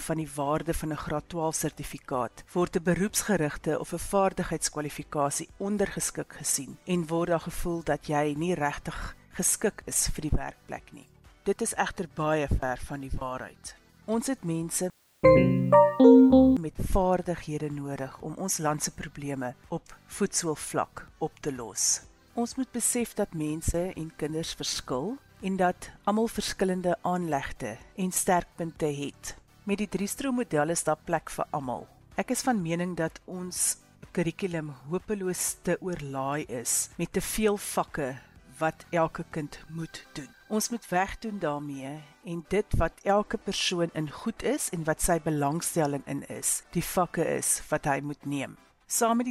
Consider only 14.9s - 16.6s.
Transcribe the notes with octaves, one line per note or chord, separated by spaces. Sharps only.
B1 D#3 C5 C7
C3 F#3
D5 A#5
C4 A#4
D2 C4